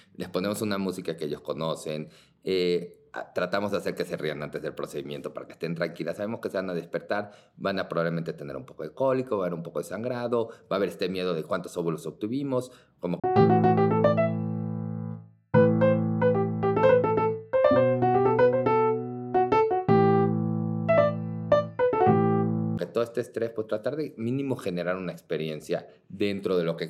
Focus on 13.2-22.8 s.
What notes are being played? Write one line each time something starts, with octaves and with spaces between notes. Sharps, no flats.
F#4
A2 E3 G4
F#4
F#4
G4
A4
D5
E5
A2 E3 B4
C5
B4
G4
G4
A4
C5
B4
A4
A4
C5
D5
B2
C5
F#4
G4
A4
B4
C5
A4
F#4
A4
F#4
A2 E3 G4
E5
D5
D5
B4
A4
F#4
A2 E3 G4